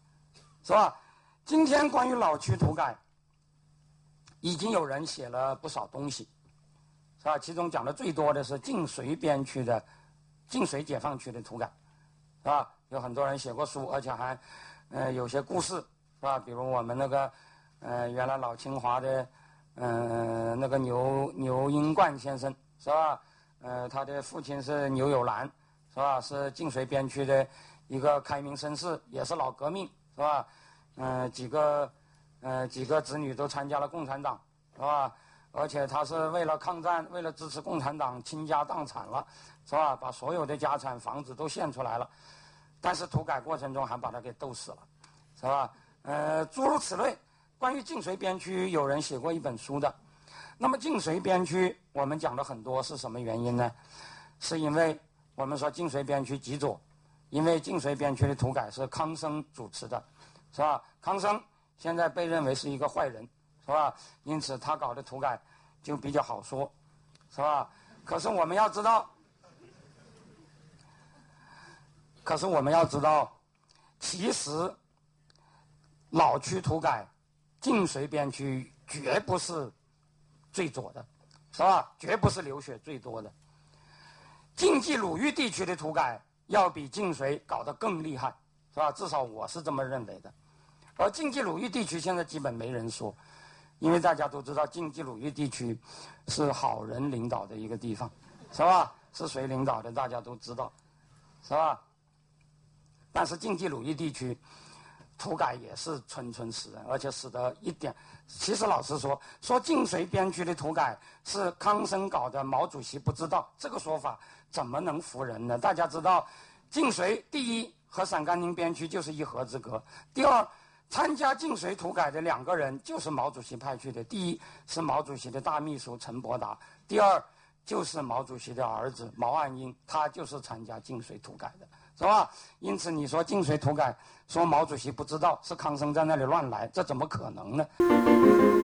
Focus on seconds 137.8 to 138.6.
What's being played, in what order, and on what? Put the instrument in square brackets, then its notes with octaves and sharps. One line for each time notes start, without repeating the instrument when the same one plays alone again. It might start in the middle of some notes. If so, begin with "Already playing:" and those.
Already playing: [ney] F4
[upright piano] A#3 D4
A#3 D4
G#3 C4
G#3 C4